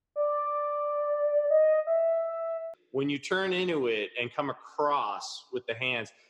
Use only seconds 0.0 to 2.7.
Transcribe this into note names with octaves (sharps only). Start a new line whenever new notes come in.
D5
D#5
E5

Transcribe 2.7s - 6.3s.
when you turn into it and come across with the hands,